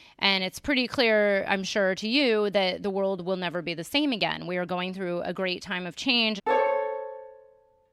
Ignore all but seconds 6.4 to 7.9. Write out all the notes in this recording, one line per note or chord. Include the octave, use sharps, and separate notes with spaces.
A4 C5 C#5